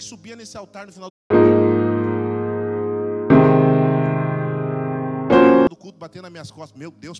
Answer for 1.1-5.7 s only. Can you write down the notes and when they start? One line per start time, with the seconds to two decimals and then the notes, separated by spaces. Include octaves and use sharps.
1.30 G#2 F3 A#3 D#4
3.30 C3 D#3 G#3 C4
5.30 F3 A#3 C#4 F#4 C5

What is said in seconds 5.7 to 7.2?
do culto, batendo nas minhas costas. Meu Deus,